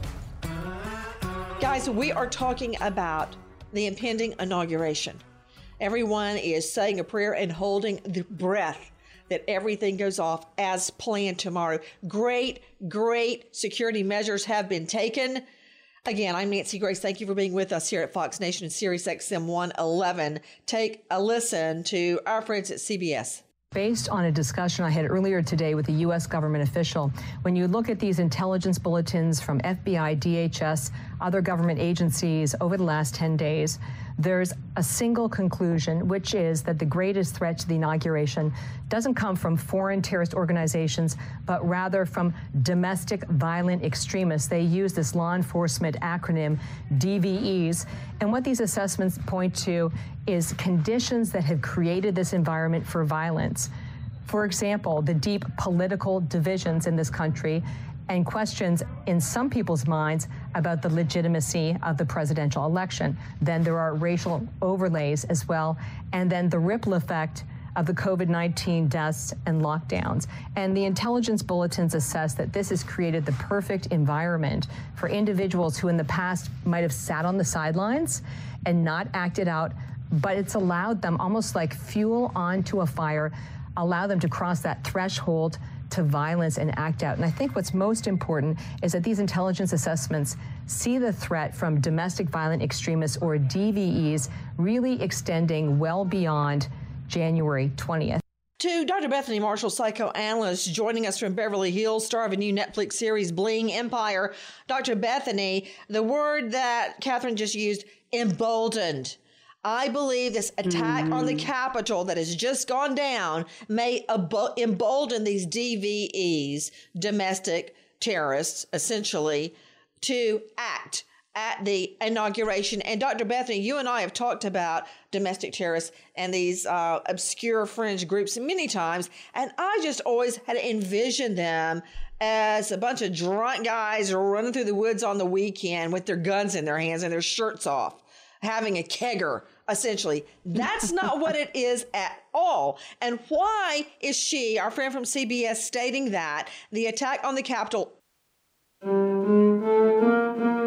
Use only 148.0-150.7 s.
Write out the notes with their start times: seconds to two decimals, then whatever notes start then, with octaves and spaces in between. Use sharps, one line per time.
148.83 G3
149.22 G#3
149.60 A3
149.99 A#3
150.37 A#3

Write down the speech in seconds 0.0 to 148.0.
Guys, we are talking about the impending inauguration. Everyone is saying a prayer and holding the breath that everything goes off as planned tomorrow. Great, great security measures have been taken. Again, I'm Nancy Grace. Thank you for being with us here at Fox Nation and Sirius XM 111. Take a listen to our friends at CBS. Based on a discussion I had earlier today with a U.S. government official, when you look at these intelligence bulletins from FBI, DHS, other government agencies over the last 10 days, there's a single conclusion, which is that the greatest threat to the inauguration doesn't come from foreign terrorist organizations, but rather from domestic violent extremists. They use this law enforcement acronym, DVEs. And what these assessments point to is conditions that have created this environment for violence. For example, the deep political divisions in this country and questions in some people's minds about the legitimacy of the presidential election. Then there are racial overlays as well, and then the ripple effect of the COVID 19 deaths and lockdowns. And the intelligence bulletins assess that this has created the perfect environment for individuals who in the past might have sat on the sidelines and not acted out, but it's allowed them almost like fuel onto a fire, allow them to cross that threshold to violence and act out. And I think what's most important is that these intelligence assessments see the threat from domestic violent extremists or DVEs really extending well beyond January 20th. To Dr. Bethany Marshall, psychoanalyst, joining us from Beverly Hills, star of a new Netflix series, Bling Empire. Dr. Bethany, the word that Catherine just used, emboldened. I believe this attack mm. on the mm. Capitol that has just gone down may embolden these DVEs, domestic terrorists, essentially, to act at the inauguration. And Dr. Bethany, you and I have talked about domestic terrorists and these uh, obscure fringe groups many times. And I just always had envisioned them as a bunch of drunk guys running through the woods on the weekend with their guns in their hands and their shirts off having a kegger, essentially. That's not what it is at all. And why is she, our friend from CBS, stating that the attack on the Capitol,